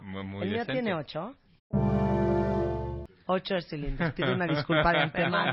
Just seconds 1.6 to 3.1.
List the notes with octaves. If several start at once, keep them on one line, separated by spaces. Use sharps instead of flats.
C#2 A#2 F3 G3 A3 F4 D5